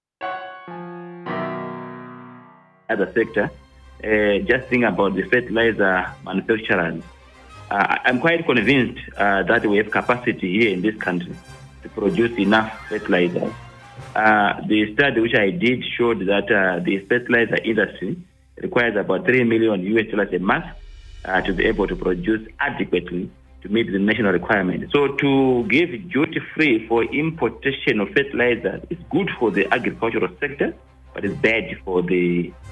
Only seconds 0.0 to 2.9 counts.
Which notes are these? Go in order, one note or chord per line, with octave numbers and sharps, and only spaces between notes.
C#5 F#5 C#6
F3 G#5
F#2 B2 D#3 E5 A#5 D6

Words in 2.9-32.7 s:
other sector. Uh, just think about the fertilizer manufacturers. Uh, I'm quite convinced that we have capacity here in this country to produce enough fertilizers the study which I did showed that uh, the fertilizer industry requires about 3 million US dollars a month uh, to be able to produce adequately to meet the national requirement. So to give duty free for importation of fertilizer is good for the agricultural sector, but it's bad for the